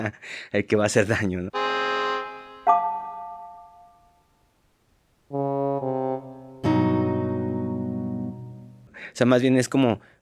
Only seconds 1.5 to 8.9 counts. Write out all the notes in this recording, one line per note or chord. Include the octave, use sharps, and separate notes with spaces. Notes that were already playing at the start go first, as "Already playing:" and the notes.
C4 G#4
F5 A5 D6
C#3
C3
G2 B2 F#3 D#4